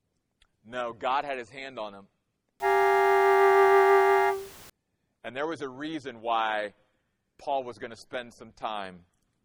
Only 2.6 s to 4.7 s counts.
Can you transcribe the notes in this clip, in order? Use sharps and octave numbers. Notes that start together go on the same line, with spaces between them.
G4 F5 G#5 A#5